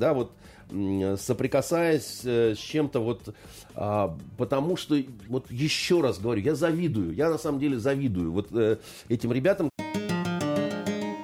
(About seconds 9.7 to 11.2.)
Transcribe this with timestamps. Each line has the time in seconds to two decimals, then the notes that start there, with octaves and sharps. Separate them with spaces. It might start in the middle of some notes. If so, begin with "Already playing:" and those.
9.79 D#4
9.94 G#3
10.09 F3
10.25 F3
10.41 D3
10.56 G#3
10.71 F3
10.86 G#3
11.01 D#4